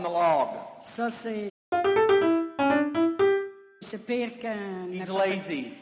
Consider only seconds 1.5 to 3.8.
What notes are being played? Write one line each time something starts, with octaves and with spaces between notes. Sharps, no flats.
F4
G4
A4
G4
E4
C#4
D4
E4
G4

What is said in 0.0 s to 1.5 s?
the log. Ça, c'est